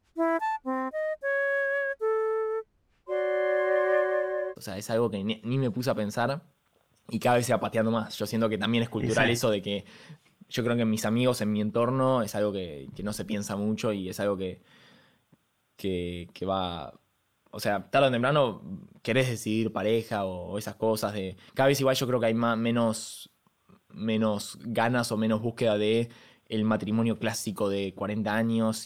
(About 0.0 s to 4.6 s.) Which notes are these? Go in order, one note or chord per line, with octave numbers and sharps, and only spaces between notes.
E4
A5
C4
D#5
C#5
A4
F#4 C#5 D5 C6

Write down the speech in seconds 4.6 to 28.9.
O sea, es algo que ni, me puse a pensar y cada vez se va pateando más. Yo siento que también es cultural eso de que yo creo que en mis amigos, en mi entorno, es algo que, no se piensa mucho y es algo que, que, va. O sea, tarde o temprano querés decidir pareja o, esas cosas. de Cada vez igual yo creo que hay más, menos menos ganas o menos búsqueda de el matrimonio clásico de 40 años.